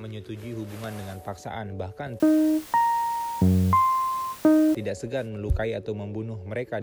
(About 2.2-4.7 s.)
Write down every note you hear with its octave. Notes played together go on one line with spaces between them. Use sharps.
D#4
A#5
F#2
C6
D#4